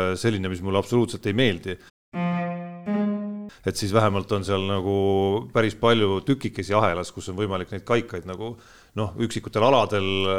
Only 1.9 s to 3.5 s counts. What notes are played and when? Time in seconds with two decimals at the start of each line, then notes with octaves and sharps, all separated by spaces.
2.14 F3
2.86 G#3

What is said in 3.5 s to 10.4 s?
et siis vähemalt on seal nagu päris palju tükikesi ahelas, kus on võimalik neid kaikaid nagu noh, üksikutel aladel